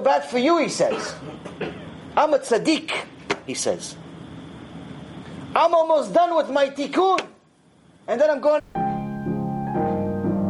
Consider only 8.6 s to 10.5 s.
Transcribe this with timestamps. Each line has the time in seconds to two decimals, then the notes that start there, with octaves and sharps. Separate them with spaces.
8.75 C#3 F3 G#3 G5
9.25 C#3 F3 G#3
9.67 G#5
9.74 G2 F3 A#3 D#4 G5
10.24 G2 F3 A#3 D#4